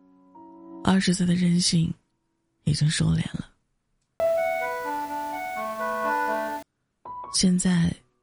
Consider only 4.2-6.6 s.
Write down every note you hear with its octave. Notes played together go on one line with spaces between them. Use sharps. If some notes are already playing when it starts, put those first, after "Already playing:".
Already playing: E5
F#5
B4
D4
D4
F#5
A3
B4
D4
A3